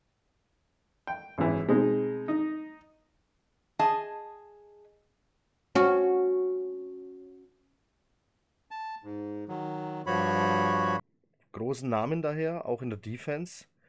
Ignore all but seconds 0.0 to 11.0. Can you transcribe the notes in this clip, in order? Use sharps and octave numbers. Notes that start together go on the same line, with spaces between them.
G5
G#1 F#2 E3
B2 G#3 C4 D#4
D#4
G#4 D#5 A5
C#4 F#4
A5
G#2
D#3 F#3
G2 F3 F#4 C#5 B5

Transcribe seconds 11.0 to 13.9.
großen Namen daher, auch in der Defense.